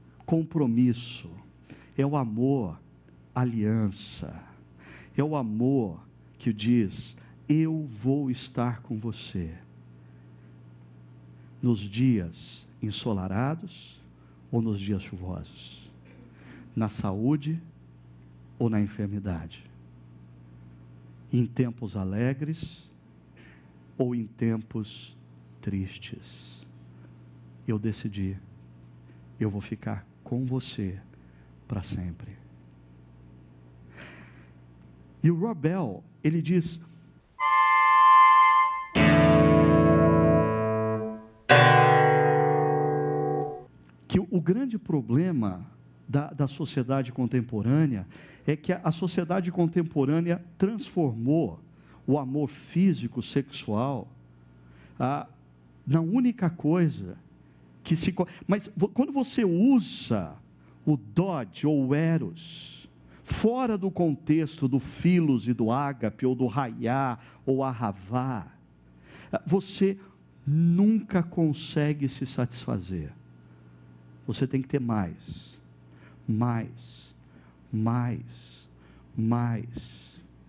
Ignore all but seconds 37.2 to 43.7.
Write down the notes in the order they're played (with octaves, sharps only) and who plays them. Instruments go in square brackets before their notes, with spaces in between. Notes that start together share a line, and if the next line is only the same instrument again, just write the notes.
[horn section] D5 A5 C6
[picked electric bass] E2 D3 [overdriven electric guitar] A2 [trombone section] E3 D4 E4
[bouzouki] B2 D3 D#3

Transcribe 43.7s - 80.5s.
que o grande problema da, da sociedade contemporânea é que a, a sociedade contemporânea transformou o amor físico, sexual, a, na única coisa que se. Mas quando você usa o Dodge ou o Eros, fora do contexto do filos e do ágape, ou do raiá, ou arravá, você nunca consegue se satisfazer. Você tem que ter mais, mais, mais, mais.